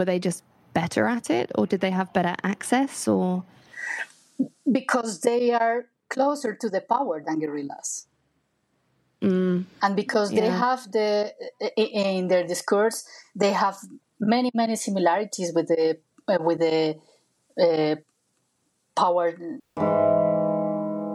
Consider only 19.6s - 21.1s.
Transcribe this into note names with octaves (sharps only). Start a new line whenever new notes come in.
G#2 E3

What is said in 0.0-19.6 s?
they just better at it, or did they have better access, or? Because they are closer to the power than guerrillas. Mm. And because yeah. they have the in their discourse, they have many many similarities with the uh, with the uh, power,